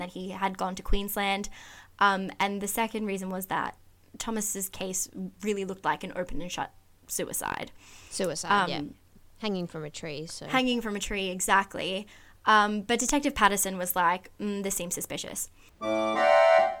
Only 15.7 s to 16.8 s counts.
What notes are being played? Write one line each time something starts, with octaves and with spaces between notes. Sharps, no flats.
A2 A3 D6
D5 E5 F#5 G5 A#5 C6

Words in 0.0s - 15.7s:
that he had gone to Queensland, um, and the second reason was that Thomas's case really looked like an open and shut suicide. Suicide, Um, yeah. Hanging from a tree. So hanging from a tree exactly um, but detective patterson was like mm, this seems suspicious